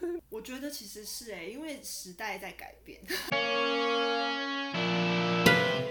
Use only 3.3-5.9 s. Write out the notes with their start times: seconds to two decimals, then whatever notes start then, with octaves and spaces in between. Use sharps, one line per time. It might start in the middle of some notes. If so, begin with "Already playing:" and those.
3.32 A#3 C#4 C#5
4.74 A#2 F3 D4 E4
5.46 C3 B4 F5 B5